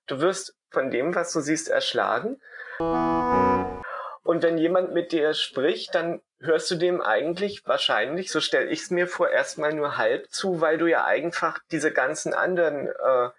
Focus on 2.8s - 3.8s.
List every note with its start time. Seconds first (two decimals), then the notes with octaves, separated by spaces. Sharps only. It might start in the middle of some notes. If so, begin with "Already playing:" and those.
Already playing: E3
2.92 B3
3.30 F#2